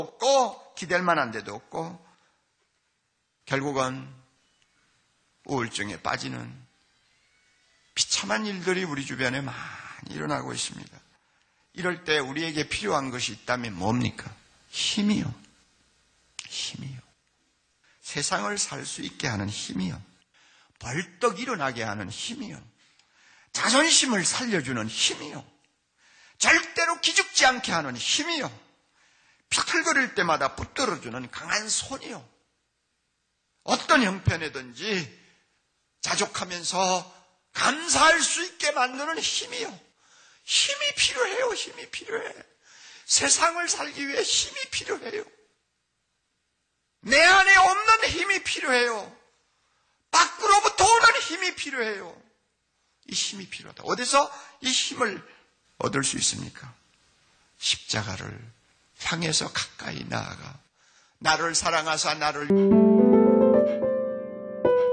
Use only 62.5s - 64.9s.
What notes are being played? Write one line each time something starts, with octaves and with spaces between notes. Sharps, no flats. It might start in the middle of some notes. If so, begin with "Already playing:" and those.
Already playing: G3
A3
B3
A4
C5
C5
D5
C5
B4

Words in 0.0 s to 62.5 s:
없고 기댈 만한 데도 없고 결국은 우울증에 빠지는 비참한 일들이 우리 주변에 많이 일어나고 있습니다. 이럴 때 우리에게 필요한 것이 있다면 뭡니까? 힘이요. 힘이요. 세상을 살수 있게 하는 힘이요. 벌떡 일어나게 하는 힘이요. 자존심을 살려주는 힘이요. 절대로 기죽지 않게 하는 힘이요. 피클거릴 때마다 붙들어주는 강한 손이요. 어떤 형편이든지 자족하면서 감사할 수 있게 만드는 힘이요. 힘이 필요해요. 힘이 필요해. 세상을 살기 위해 힘이 필요해요. 내 안에 없는 힘이 필요해요. 밖으로부터 오는 힘이 필요해요. 이 힘이 필요하다. 어디서 이 힘을 얻을 수 있습니까? 십자가를 향해서 가까이 나아가 나를 사랑하사 나를